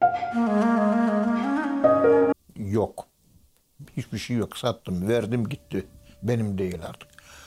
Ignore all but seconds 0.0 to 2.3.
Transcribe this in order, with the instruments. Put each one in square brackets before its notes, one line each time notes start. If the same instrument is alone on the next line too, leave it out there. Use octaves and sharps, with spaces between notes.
[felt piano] F5
[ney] A#3
G#3
A#3
G#3
A#3
G#3
A#3
C#4
D#4
C#4
[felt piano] D#5
A#4